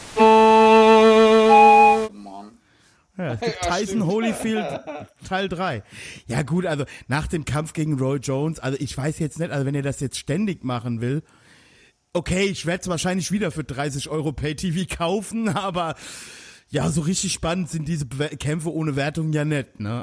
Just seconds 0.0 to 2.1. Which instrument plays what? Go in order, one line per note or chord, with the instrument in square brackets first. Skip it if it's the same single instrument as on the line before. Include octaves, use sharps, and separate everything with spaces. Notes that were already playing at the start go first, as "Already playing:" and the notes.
[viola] A3 [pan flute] A5
[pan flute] G#5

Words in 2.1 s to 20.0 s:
Oh Mann. Ja, es gibt Ja, Tyson. Holyfield Teil 3. Ja gut, also nach dem Kampf gegen Roy Jones, also ich weiß jetzt nicht, also wenn er das jetzt ständig machen will, okay, ich werde es wahrscheinlich wieder für 30 Euro Pay-TV kaufen, aber ja, so richtig spannend sind diese Kämpfe ohne Wertung ja nicht, ne?